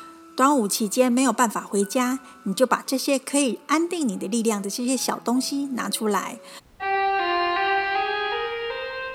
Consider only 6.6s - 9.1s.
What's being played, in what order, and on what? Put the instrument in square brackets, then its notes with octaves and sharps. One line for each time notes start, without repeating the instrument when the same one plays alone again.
[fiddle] G4
F4
G4
G#4
A#4
C5